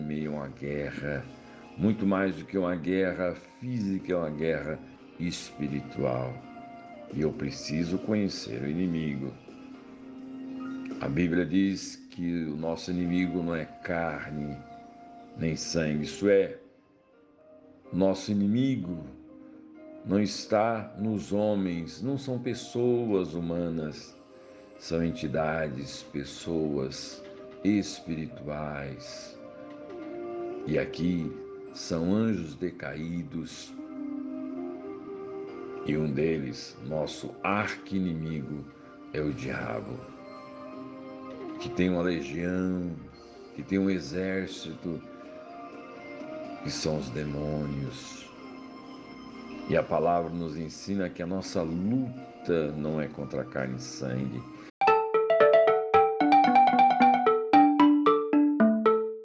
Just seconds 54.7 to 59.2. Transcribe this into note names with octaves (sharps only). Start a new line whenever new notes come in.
G5
A4 A5
A4
E5
A4 D5
E5
A4 F#5
A4 G5
D4 F#5
G5
B3 F#5
G5
F#5
B3
G5
F#5
B3 G5
F#5
A4
D4 G5
D4 B5
A4 D6
D4
A3
A4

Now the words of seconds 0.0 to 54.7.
meio a uma guerra, muito mais do que uma guerra física, é uma guerra espiritual. E eu preciso conhecer o inimigo. A Bíblia diz que o nosso inimigo não é carne nem sangue, isso é, nosso inimigo não está nos homens, não são pessoas humanas, são entidades, pessoas espirituais. E aqui são anjos decaídos e um deles, nosso arqui-inimigo, é o diabo, que tem uma legião, que tem um exército, que são os demônios. E a palavra nos ensina que a nossa luta não é contra carne e sangue.